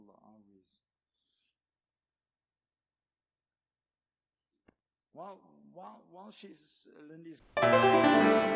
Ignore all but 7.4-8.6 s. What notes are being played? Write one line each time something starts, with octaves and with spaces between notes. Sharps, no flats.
D5
A#2 E5
C5
G4
E4
D4
A3
G3
A3